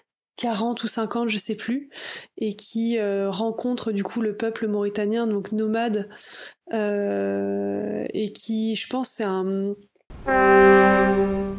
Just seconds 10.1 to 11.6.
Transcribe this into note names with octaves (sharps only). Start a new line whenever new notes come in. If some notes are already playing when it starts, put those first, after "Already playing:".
G3 C4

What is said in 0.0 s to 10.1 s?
40 euh, ou 50, je sais plus, et qui euh, rencontrent du coup le peuple mauritanien, donc nomade, et qui, je pense, c'est un